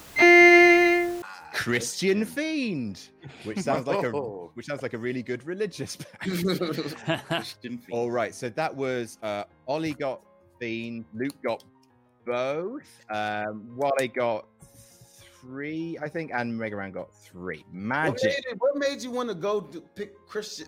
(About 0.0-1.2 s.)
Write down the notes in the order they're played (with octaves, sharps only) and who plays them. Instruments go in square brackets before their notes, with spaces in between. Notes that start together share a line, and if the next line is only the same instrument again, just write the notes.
[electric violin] F4 C7